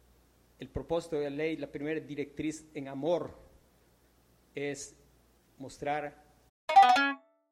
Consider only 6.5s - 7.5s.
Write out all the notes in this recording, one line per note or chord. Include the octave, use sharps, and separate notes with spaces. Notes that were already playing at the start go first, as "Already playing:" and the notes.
D#4
G4
B3
F#4
C#4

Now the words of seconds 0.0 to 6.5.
el propósito de la ley, la primera directriz en amor es mostrar,